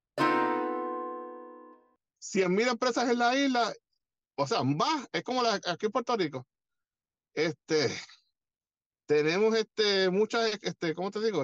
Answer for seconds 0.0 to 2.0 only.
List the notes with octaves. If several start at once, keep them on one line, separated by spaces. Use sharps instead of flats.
B3 C4 D#4 F4 A4 D5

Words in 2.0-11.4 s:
100 mil empresas en la isla. O sea, más, es como la, aquí en Puerto Rico. Este, tenemos este, muchas, este, ¿cómo te digo?